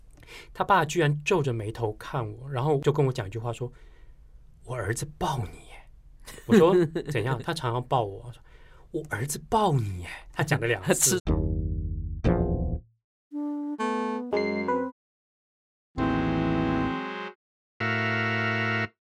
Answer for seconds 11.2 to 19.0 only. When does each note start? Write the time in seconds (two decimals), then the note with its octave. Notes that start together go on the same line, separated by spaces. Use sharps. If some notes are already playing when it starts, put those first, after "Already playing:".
11.27 F#1 D#2
12.24 D1 A#1 E2 F3
13.32 D4
13.80 A3 B3
14.33 F#2 G#3 D#5 C7
14.68 C4 B4
15.98 A1 D#2 E3 F#3 G#3 C4 C5
17.80 A2 F#4 A#4 E5 F5